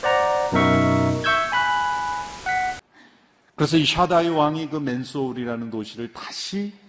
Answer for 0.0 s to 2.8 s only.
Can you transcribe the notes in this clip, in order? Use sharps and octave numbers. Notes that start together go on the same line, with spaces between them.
C5 D5 F#5 A#5
F#2 B2 D#4 A#4 E5 C#6
E5 C#6 E6 G6 G#6
G#5 B5 F#6
F#5 B6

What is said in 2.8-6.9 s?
그래서 이 샤다이 왕이 그 맨소울이라는 도시를 다시